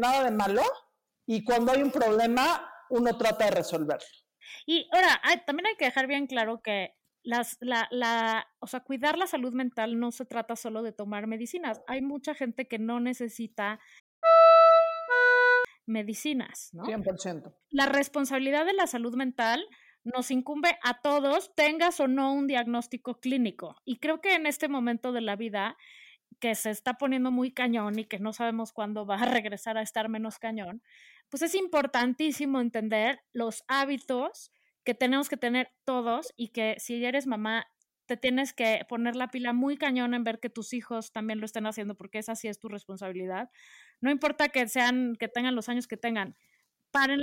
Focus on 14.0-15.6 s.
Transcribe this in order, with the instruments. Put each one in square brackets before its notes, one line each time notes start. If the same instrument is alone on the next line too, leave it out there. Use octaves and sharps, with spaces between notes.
[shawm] E5
B4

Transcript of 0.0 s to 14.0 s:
nada de malo y cuando hay un problema uno trata de resolverlo. Y ahora, hay- también hay que dejar bien claro que las, la, la, o sea, cuidar la salud mental no se trata solo de tomar medicinas. Hay mucha gente que no necesita